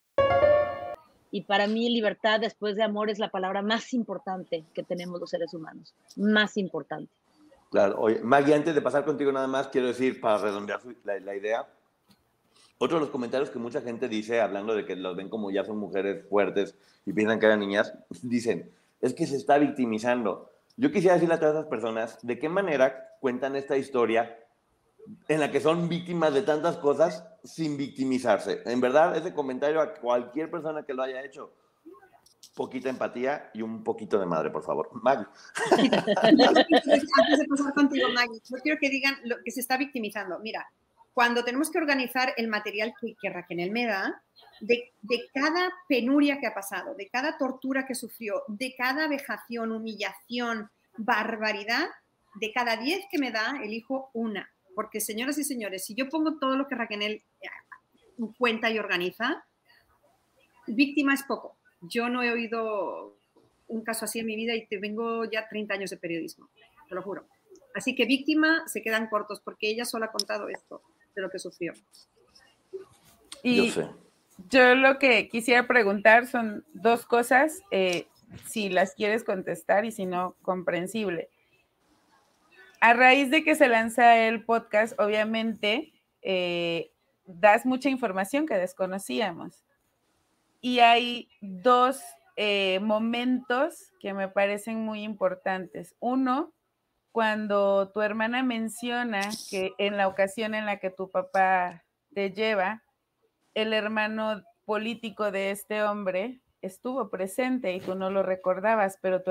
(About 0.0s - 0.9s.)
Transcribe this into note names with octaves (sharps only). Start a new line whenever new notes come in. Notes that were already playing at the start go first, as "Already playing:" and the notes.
C#5
F5
D5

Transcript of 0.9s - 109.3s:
y para mí libertad después de amor es la palabra más importante que tenemos los seres humanos, más importante. Claro, oye, Maggie, antes de pasar contigo nada más, quiero decir, para redondear la, la idea, otro de los comentarios que mucha gente dice, hablando de que los ven como ya son mujeres fuertes y piensan que eran niñas, dicen, es que se está victimizando. Yo quisiera decirle a todas esas personas de qué manera cuentan esta historia en la que son víctimas de tantas cosas sin victimizarse. En verdad, ese comentario a cualquier persona que lo haya hecho, poquita empatía y un poquito de madre, por favor. Maggie. Antes de pasar contigo, Maggie, yo quiero que digan lo que se está victimizando. Mira, cuando tenemos que organizar el material que, que Raquel me da, de, de, cada penuria que ha pasado, de cada tortura que sufrió, de cada vejación, humillación, barbaridad, de cada diez que me da, elijo una porque señoras y señores, si yo pongo todo lo que Raquel eh, cuenta y organiza, víctima es poco. Yo no he oído un caso así en mi vida y te vengo ya 30 años de periodismo, te lo juro. Así que víctima se quedan cortos porque ella sola ha contado esto de lo que sufrió. Y yo, yo lo que quisiera preguntar son dos cosas, eh, si las quieres contestar y si no, comprensible a raíz de que se lanza el podcast, obviamente, eh, das mucha información que desconocíamos. Y hay dos eh, momentos que me parecen muy importantes. Uno, cuando tu hermana menciona que en la ocasión en la que tu papá te lleva, el hermano político de este hombre estuvo presente y tú no lo recordabas, pero tu